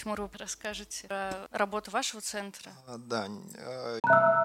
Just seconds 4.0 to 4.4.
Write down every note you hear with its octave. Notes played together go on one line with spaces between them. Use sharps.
E5 A#5 E6 F#6